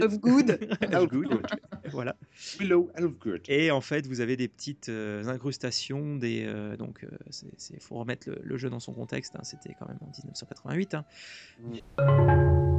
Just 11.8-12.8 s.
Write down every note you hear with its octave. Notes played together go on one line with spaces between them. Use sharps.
C#3
G#2
F2
E2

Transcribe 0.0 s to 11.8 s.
Of good. Of Good. voilà. Willow Elfgood. Et en fait, vous avez des petites euh, incrustations, des euh, donc euh, c'est c'est- faut remettre le, le jeu dans son contexte. hein, C'était quand même en 1988, hein, Mm.